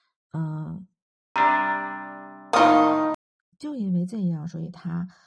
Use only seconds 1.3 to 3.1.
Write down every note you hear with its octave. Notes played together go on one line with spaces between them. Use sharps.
C3 G3 D4 A#5
A2 D#3 A#3 D#4 F4 D#6